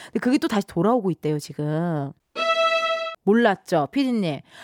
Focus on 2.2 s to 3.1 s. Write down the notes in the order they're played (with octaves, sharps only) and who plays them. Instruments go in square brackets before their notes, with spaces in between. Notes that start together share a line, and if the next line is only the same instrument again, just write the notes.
[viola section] E5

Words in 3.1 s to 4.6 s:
몰랐죠, 피디님?